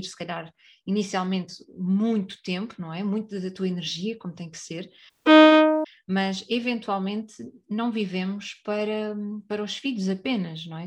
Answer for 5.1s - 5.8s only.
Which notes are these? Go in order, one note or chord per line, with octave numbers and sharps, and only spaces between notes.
D#4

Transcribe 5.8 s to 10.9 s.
mas eventualmente não vivemos para, para os filhos apenas, não é?